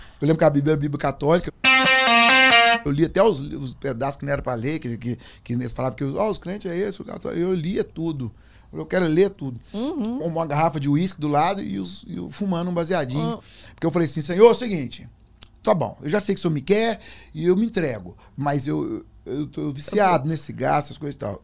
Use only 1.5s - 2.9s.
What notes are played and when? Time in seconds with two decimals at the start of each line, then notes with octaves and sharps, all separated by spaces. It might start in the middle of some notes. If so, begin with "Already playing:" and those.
1.65 C4
1.86 C4
2.07 A#3
2.29 C4
2.51 A#3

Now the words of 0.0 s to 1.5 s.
Eu lembro que a Bíblia era a Bíblia católica.